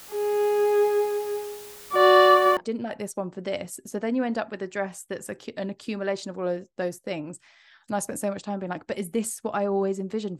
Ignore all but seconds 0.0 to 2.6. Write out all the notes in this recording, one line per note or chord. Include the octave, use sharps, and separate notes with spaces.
G#4
F#4 D5